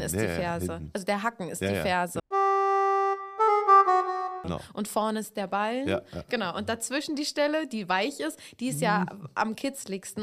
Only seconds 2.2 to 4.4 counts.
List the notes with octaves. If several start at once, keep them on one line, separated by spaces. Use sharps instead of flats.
G4
A4
G#4
G4
F#4
F#4